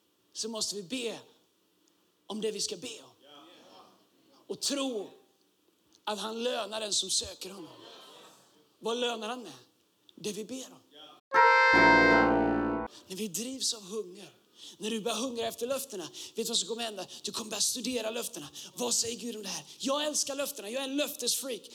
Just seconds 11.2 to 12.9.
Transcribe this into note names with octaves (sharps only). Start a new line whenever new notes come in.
A4 A#4 C5
A#1 E3 F#3 A#4
A3 G4 B4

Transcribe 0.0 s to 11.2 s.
så måste vi be om det vi ska be om. och tro att han lönar den som söker honom. Vad lönar han med? Det vi ber om.